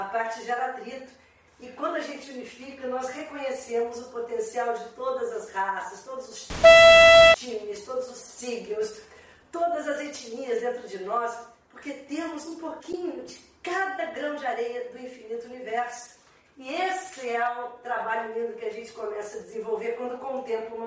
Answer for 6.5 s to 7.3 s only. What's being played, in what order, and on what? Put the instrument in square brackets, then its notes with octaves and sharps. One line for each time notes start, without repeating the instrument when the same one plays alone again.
[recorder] E5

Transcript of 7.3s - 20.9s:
times, todos os signos, todas as etnias dentro de nós, porque temos um pouquinho de cada grão de areia do infinito universo. E esse é o trabalho lindo que a gente começa a desenvolver quando contempla uma